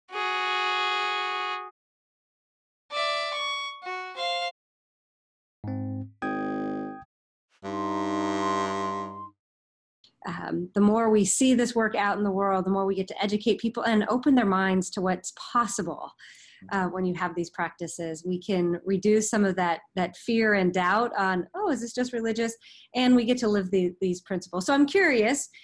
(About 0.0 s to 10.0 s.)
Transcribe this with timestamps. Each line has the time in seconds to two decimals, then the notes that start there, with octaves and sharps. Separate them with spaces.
0.12 F#4 G#4
2.92 D5 E5
3.34 C#6
3.83 F#4
4.17 C5 F5
5.64 G#2 C4
6.22 G#1 G5 D#6 G#6
7.64 G2 D#4 C6